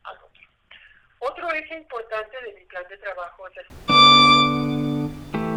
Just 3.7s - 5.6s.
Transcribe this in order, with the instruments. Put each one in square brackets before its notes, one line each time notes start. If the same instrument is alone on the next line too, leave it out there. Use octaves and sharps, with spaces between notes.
[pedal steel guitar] D3 B3 D4 [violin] D6
[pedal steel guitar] E3 A3 G4